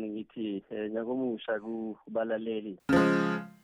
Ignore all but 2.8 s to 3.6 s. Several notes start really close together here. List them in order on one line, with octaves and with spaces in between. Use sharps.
C#3 F3 G#3